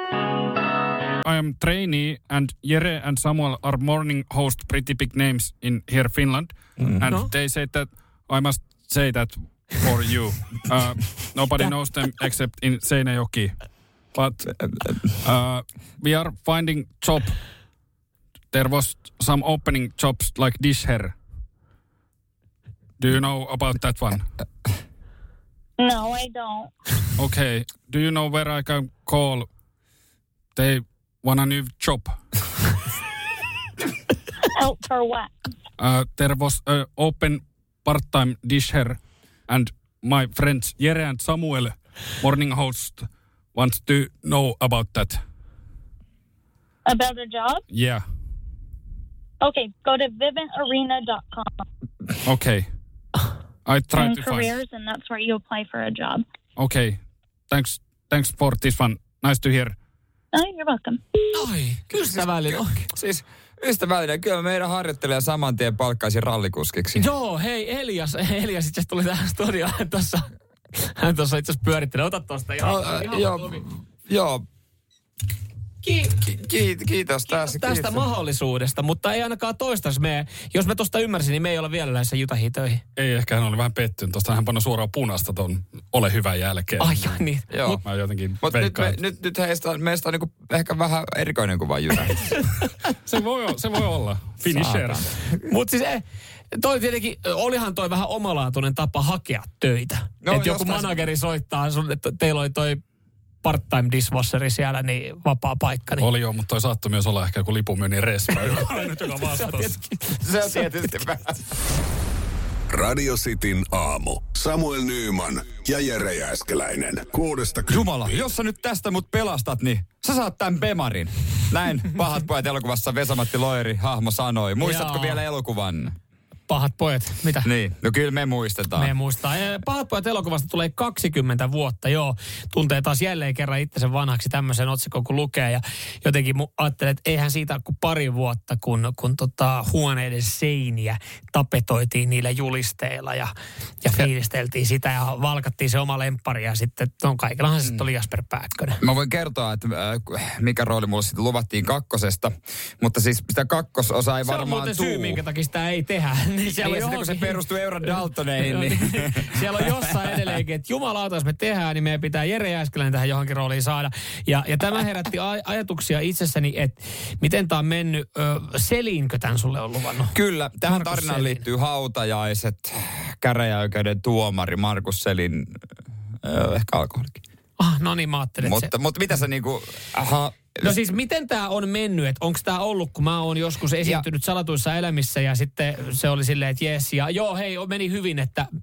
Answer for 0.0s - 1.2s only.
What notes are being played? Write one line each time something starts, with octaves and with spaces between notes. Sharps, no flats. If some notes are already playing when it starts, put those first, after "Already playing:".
Already playing: F#4
C#3 G#3 B3
C#3 G#3 B3 D#4 E5
C#3 G#3 B3 D#4